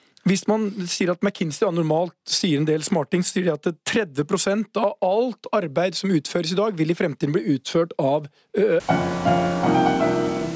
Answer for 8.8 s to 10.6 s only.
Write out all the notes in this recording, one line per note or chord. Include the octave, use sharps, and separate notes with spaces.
F#1 F2 C#3 F#5
F#1 F2 C#3 F5
C2 C3 F3 A#3 D#4 F#5
G5
F#5
C2 C3 F3 A#3 D#4 E5
E3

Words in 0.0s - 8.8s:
hvis man sier at McKinsey normalt sier en del smarting, så sier de at 30 av alt arbeid som utføres i dag, vil i fremtiden bli utført av ø,